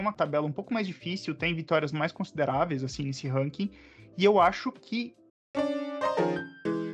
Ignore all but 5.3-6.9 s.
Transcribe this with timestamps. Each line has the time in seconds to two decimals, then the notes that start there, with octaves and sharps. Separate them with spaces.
5.55 C#4 D4 D5
6.01 C5 D5 D#5 A#5 C6
6.17 D#3 F3 C#4 G#4 A#4
6.36 G6
6.65 E3 G#3